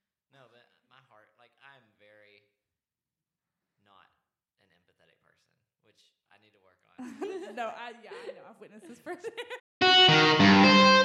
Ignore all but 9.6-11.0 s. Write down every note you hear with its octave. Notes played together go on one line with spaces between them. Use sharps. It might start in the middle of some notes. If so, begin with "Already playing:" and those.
F#4
D#3
G2
C5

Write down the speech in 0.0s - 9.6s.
No, but my heart, like I'm very not an empathetic person, which I need to work on. no, I yeah, I know. I've witnessed this firsthand.